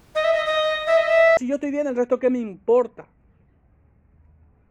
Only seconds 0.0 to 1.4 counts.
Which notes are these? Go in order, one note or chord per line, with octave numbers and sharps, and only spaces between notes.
D#5
E5
D#5
D#5
E5
D#5
E5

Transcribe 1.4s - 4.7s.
Si yo estoy bien, el resto que me importa.